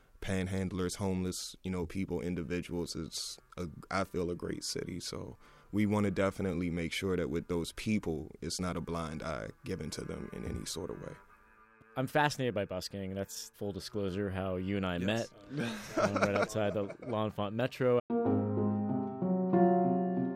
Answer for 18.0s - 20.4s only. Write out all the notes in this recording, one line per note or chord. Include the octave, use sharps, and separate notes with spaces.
A#3
G#2 C4
G#3
C3
F#3
F#3 F4
C3
C3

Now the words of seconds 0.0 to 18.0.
panhandlers, homeless, you know, people, individuals. It's, a, I feel, a great city. So we want to definitely make sure that with those people, it's not a blind eye given to them in any sort of way. I'm fascinated by busking. That's full disclosure how you and I Yes. met um, right outside the L'Enfant Metro.